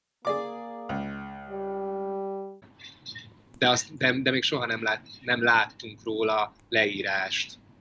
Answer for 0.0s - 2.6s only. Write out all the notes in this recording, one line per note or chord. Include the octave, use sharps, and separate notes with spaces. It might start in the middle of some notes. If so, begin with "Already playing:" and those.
A#3 G#4 D5 D6
C#2
G3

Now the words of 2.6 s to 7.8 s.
de, azt, de, de még soha nem, lát, nem láttunk róla leírást.